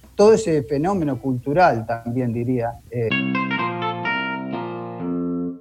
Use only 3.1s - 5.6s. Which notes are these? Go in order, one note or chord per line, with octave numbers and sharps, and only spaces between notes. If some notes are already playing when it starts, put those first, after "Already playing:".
C2 C#5
C5
A#4
A#2 F3 A#3 C5
A4
C2 A#4
A#2 F3 A#3
F2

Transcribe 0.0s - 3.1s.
todo ese fenómeno cultural también diría,